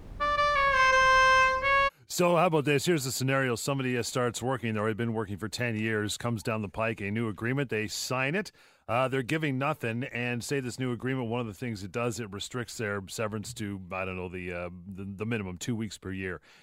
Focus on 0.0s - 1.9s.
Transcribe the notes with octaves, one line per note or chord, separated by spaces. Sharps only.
D5
D5
C#5
C5
C5
C#5